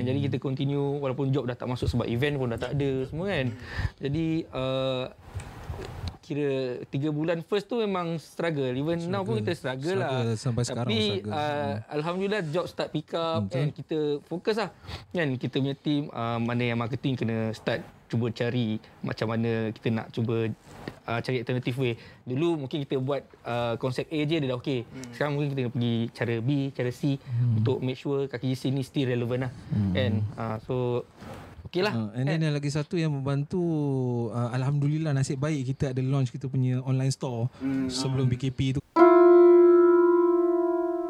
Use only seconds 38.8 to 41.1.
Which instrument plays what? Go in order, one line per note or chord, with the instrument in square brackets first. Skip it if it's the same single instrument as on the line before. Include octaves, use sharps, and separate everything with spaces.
[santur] E4 F4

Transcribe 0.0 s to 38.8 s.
Jadi kita continue walaupun job dah tak masuk sebab event pun dah tak ada semua kan? Jadi uh, kira 3 bulan first tu memang struggle even struggle. now pun kita struggle, Struggle lah sampai sekarang tapi struggle. uh, alhamdulillah job start pick up Betul. and kita fokus lah kan kita punya team uh, mana yang marketing kena start cuba cari macam mana kita nak cuba uh, cari alternative way dulu mungkin kita buat uh, konsep A je dia dah okey hmm. sekarang mungkin kita kena pergi cara B cara C hmm. untuk make sure kaki JC ni still relevant lah hmm. kan uh, so okey lah. Uh, and then yang lagi satu yang membantu uh, Alhamdulillah nasib baik kita ada launch kita punya online store mm, sebelum PKP tu